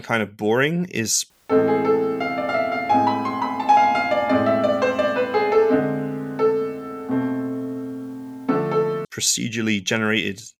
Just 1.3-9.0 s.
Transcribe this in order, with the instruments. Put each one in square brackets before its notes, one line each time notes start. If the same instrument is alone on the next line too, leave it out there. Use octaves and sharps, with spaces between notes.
[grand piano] A2 E3 G#3 C4 A4
G#4
A4
F5
D5
F5
E5
F5
A2 G#3 C4 G#5
B5
C6
B5
A5
G#5
F5
F5
D5
A2 G#3 C4 D5
E5
D5
C5
D5
B4
G#4
A4
D3 G#3 C4
A4
B2 A3 C4
D3 F3 A3 A4
A4